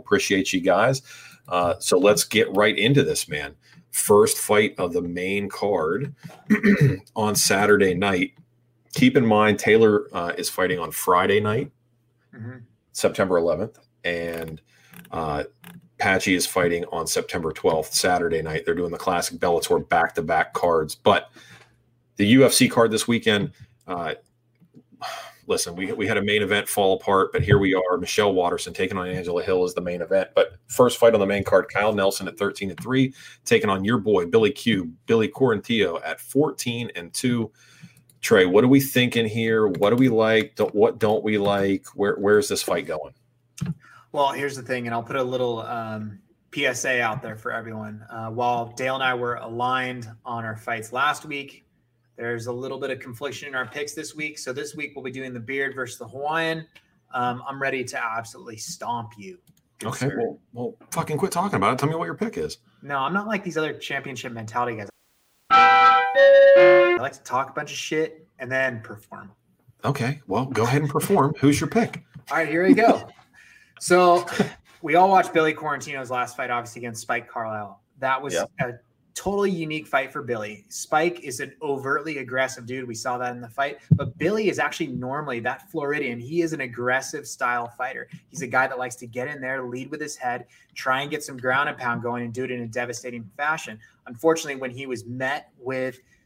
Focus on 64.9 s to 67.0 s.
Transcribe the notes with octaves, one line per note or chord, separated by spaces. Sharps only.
B4 G5 E6
C#5 A#6
F4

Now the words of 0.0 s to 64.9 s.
Appreciate you guys. Uh, so let's get right into this, man. First fight of the main card on Saturday night. Keep in mind, Taylor uh, is fighting on Friday night, Mhm. September 11th, and uh, Patchy is fighting on September 12th, Saturday night. They're doing the classic Bellator back to back cards. But the UFC card this weekend, uh, listen, we, we had a main event fall apart, but here we are. Michelle Waterson taking on Angela Hill is the main event. But first fight on the main card, Kyle Nelson at 13 and 3, taking on your boy, Billy Q, Billy Quarantillo at 14 and 2. Trey, what are we thinking here? What do we like? Don't, what don't we like? Where where's this fight going? Well, here's the thing, and I'll put a little um, PSA out there for everyone. Uh, while Dale and I were aligned on our fights last week, there's a little bit of confliction in our picks this week. So this week we'll be doing the Beard versus the Hawaiian. Um, I'm ready to absolutely stomp you. Okay, sir. well, well, fucking quit talking about it. Tell me what your pick is. No, I'm not like these other championship mentality guys.